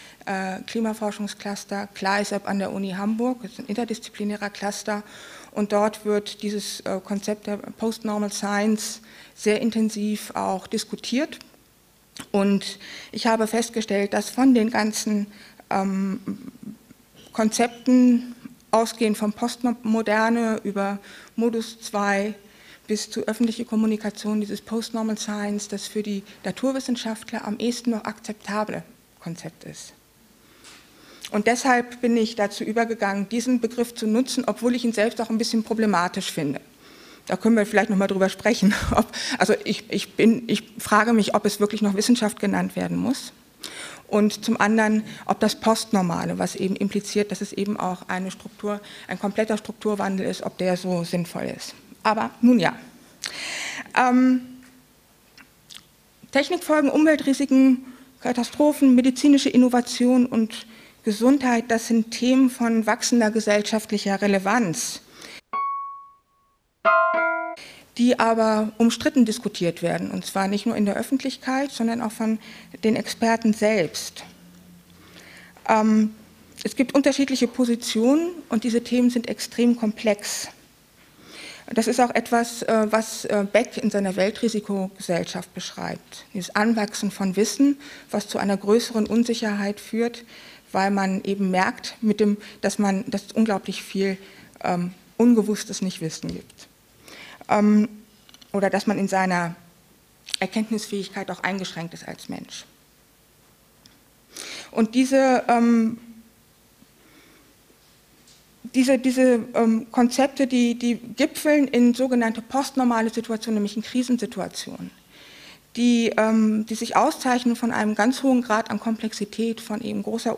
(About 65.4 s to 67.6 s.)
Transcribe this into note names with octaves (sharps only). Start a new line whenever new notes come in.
C#6
E5 F5 C6 D#6
E4 F5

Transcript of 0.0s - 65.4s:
äh, Klimaforschungscluster CLISAP an der Uni Hamburg, das ist ein interdisziplinärer Cluster und dort wird dieses äh, Konzept der Postnormal Science sehr intensiv auch diskutiert. Und ich habe festgestellt, dass von den ganzen ähm, Konzepten, ausgehend vom Postmoderne über Modus 2 bis zu öffentliche Kommunikation, dieses Postnormal Science, das für die Naturwissenschaftler am ehesten noch akzeptable Konzept ist. Und deshalb bin ich dazu übergegangen, diesen Begriff zu nutzen, obwohl ich ihn selbst auch ein bisschen problematisch finde. Da können wir vielleicht noch mal drüber sprechen. Ob, also ich, ich, bin, ich frage mich, ob es wirklich noch Wissenschaft genannt werden muss. Und zum anderen, ob das Postnormale, was eben impliziert, dass es eben auch eine Struktur, ein kompletter Strukturwandel ist, ob der so sinnvoll ist. Aber nun ja. Ähm, Technikfolgen, Umweltrisiken, Katastrophen, medizinische Innovation und Gesundheit, das sind Themen von wachsender gesellschaftlicher Relevanz,